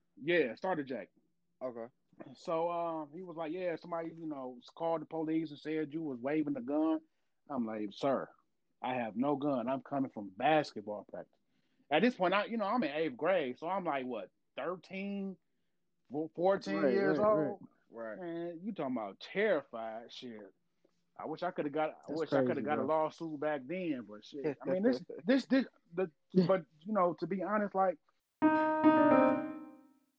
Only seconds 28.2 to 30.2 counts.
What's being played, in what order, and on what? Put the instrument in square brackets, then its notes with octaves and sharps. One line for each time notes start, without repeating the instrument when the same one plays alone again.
[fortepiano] D#4
D#4
D4
C4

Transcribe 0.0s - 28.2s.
Yeah, starter jack. Okay. So um, he was like, "Yeah, somebody, you know, called the police and said you was waving the gun." I'm like, "Sir, I have no gun. I'm coming from basketball practice." At this point, I, you know, I'm in eighth grade, so I'm like, what, 13, 14 Right, years right, old? Right. Man, you talking about terrified shit. I wish I could have got. I That's wish I could have got a lawsuit back then, but shit. I mean, this, this, this, the. But you know, to be honest, like